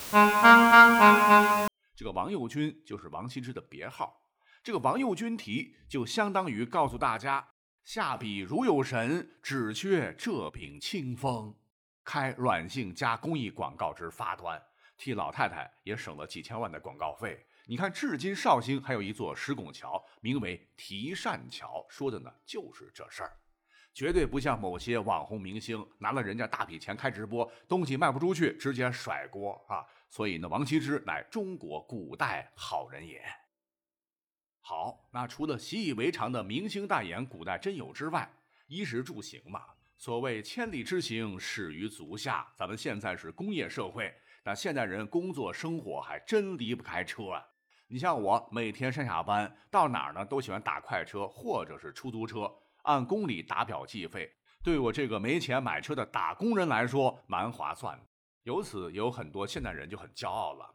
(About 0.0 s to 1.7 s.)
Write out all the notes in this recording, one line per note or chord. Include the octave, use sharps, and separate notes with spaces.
G#3
A#3
A#3
G#3
G#3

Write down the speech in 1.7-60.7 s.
这个王右军就是王羲之的别号，这个王右军题就相当于告诉大家：下笔如有神，只缺这柄清风。开软性加工艺广告之发端。替老太太也省了几千万的广告费。你看，至今绍兴还有一座石拱桥，名为提扇桥，说的呢就是这事儿。绝对不像某些网红明星拿了人家大笔钱开直播，东西卖不出去直接甩锅啊！所以呢，王羲之乃中国古代好人也。好，那除了习以为常的明星代言古代真有之外，衣食住行嘛，所谓千里之行，始于足下。咱们现在是工业社会。那现代人工作生活还真离不开车啊！你像我每天上下班到哪儿呢，都喜欢打快车或者是出租车，按公里打表计费。对我这个没钱买车的打工人来说，蛮划算的。由此有很多现代人就很骄傲了。